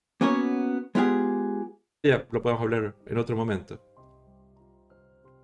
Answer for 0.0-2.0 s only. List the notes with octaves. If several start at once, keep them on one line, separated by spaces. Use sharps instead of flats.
A#3 B3 C#4 F#4 C#5
G#3 B3 F4 G4 G#4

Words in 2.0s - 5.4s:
ya lo podemos hablar en otro momento.